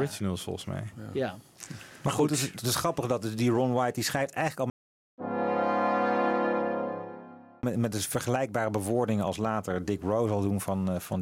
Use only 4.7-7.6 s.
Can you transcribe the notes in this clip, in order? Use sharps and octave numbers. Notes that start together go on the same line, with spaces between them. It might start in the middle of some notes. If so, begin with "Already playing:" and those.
G#2 F3 B3 C#4 D#4 F4